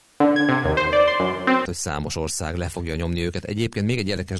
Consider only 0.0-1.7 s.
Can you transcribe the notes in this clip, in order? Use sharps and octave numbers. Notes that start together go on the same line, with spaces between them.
D3
G#6
C3
D#2
C5
D5
C6
F#2
C4